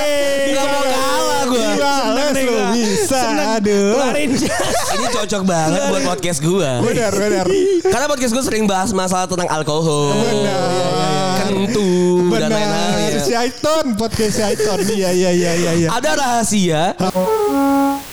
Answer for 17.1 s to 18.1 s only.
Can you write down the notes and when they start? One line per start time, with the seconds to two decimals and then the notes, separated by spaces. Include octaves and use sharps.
17.15 F#3
17.26 A4
17.38 G#4
17.49 C#4